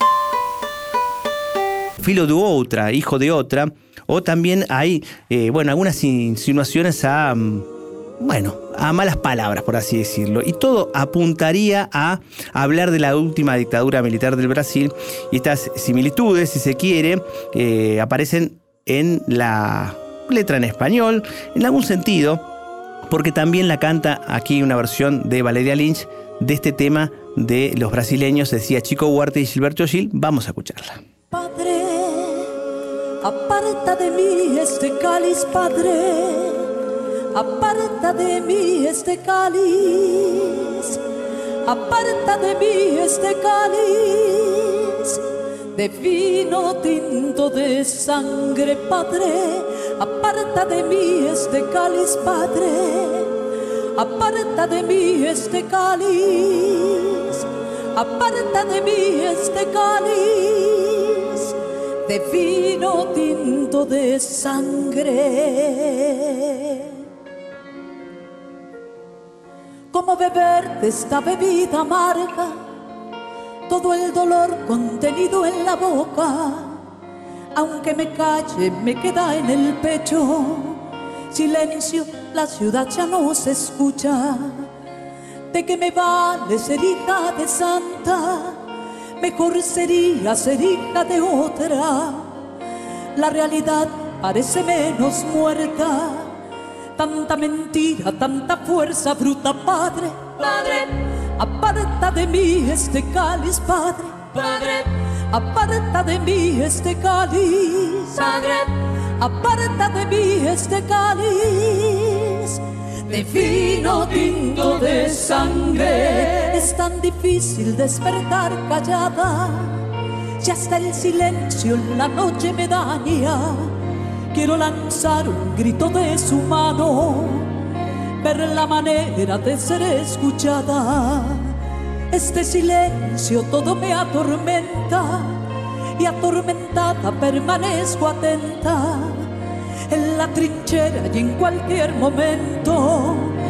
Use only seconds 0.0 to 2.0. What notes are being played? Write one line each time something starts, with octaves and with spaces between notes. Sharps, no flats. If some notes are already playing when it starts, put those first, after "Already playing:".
D5 C6
B4
D5
B4
D5
G4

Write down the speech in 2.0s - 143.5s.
filo de otra, hijo de otra, o también hay, eh, bueno, algunas insinuaciones a... Bueno, a malas palabras, por así decirlo. Y todo apuntaría a hablar de la última dictadura militar del Brasil. Y estas similitudes, si se quiere, eh, aparecen en la letra en español, en algún sentido, porque también la canta aquí una versión de Valeria Lynch de este tema de los brasileños, decía Chico Huarte y Gilberto Gil. Vamos a escucharla. Padre, aparta de mí este cáliz, Padre aparta de mí este cáliz, aparta de mí este cáliz. De vino tinto de sangre, Padre, aparta de mí este cáliz, Padre, aparta de mí este cáliz, aparta de mí este cáliz. De vino tinto de sangre. Como beber de esta bebida amarga, todo el dolor contenido en la boca, aunque me calle, me queda en el pecho, silencio, la ciudad ya no se escucha, de que me vale ser hija de santa, mejor sería ser hija de otra, la realidad parece menos muerta tanta mentira, tanta fuerza bruta, Padre, Padre, aparta de mí este cáliz, Padre, Padre, aparta de mí este cáliz, Padre, aparta de mí este cáliz. De vino tinto de sangre. Es tan difícil despertar callada, si hasta el silencio en la noche me daña quiero lanzar un grito de su mano, ver la manera de ser escuchada. Este silencio todo me atormenta y atormentada permanezco atenta en la trinchera y en cualquier momento